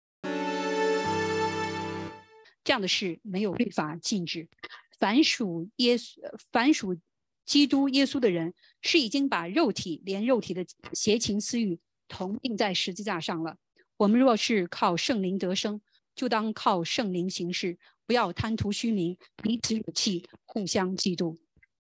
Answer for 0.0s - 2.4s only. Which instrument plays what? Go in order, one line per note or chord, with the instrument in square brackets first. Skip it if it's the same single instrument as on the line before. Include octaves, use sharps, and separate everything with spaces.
[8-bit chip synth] F#3 C#4 D4 [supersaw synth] A4 A5
[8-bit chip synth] G2 E3 G3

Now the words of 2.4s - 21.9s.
这样的事没有律法禁止。凡属耶稣、凡属基督耶稣的人，是已经把肉体连肉体的邪情私欲同钉在十字架上了。我们若是靠圣灵得生，就当靠圣灵行事，不要贪图虚名，彼此惹气，互相嫉妒。